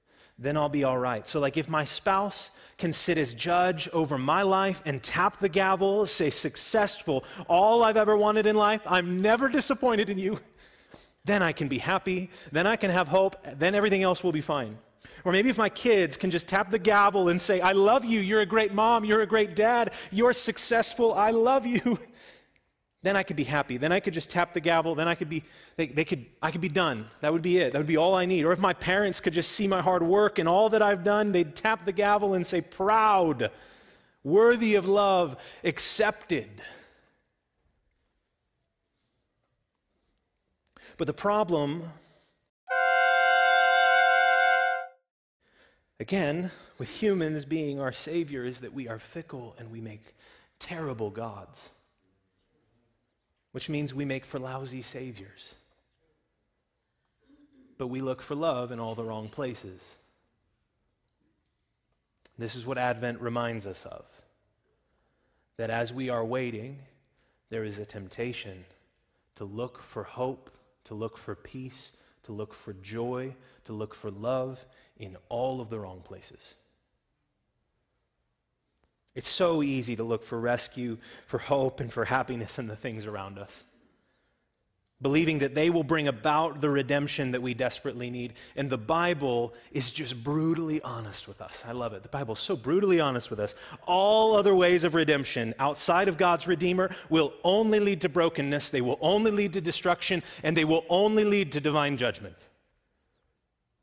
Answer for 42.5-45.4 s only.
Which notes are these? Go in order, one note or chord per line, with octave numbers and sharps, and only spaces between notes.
C5 F5 F#5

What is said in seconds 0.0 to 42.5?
then I'll be all right. So, like, if my spouse can sit as judge over my life and tap the gavel, say, successful, all I've ever wanted in life, I'm never disappointed in you, then I can be happy, then I can have hope, then everything else will be fine. Or maybe if my kids can just tap the gavel and say, I love you, you're a great mom, you're a great dad, you're successful, I love you. Then I could be happy. Then I could just tap the gavel. Then I could be, they, they could, I could be done. That would be it. That would be all I need. Or if my parents could just see my hard work and all that I've done, they'd tap the gavel and say, proud, worthy of love, accepted. But the problem,